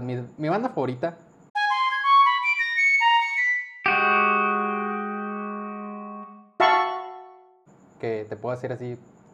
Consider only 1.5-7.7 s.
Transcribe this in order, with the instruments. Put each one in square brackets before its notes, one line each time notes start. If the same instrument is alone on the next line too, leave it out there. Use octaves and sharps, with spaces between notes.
[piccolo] G#5
C6
G#6
C#6
B5
D7
A#6
C#7
A#5
C#7
B6
[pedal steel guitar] G#3 F#4 G4
[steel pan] F#4 E5 F5 A5 B5 C#6